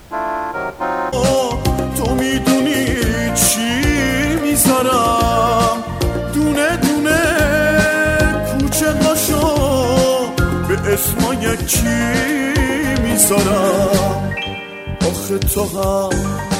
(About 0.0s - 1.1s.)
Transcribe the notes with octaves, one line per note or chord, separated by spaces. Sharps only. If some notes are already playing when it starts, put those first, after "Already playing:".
A3 D4 E4 F4
C3 D#3 F#3 A#4
F#3 C4 D#4 F4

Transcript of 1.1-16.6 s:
تو می‌دونی چی می‌ذارم؟ دونه دونه کوچه قاشو اسم یکی می‌ذارم؟ آخه تو هم